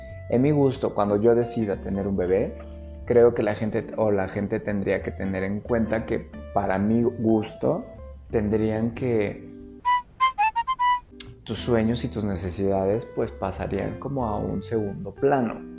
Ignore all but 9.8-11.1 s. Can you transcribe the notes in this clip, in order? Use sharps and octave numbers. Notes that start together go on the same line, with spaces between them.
B5
C6
G#5
A5
A#5
C6
B5